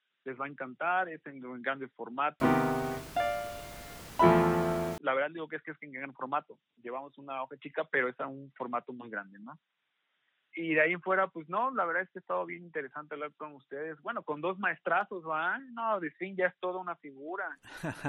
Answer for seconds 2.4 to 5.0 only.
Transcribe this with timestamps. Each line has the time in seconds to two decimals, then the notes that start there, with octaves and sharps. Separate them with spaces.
2.41 C3 D#3 B3 G4 A#4
3.16 D5 F5
4.19 E2 F3 A3 E5 B5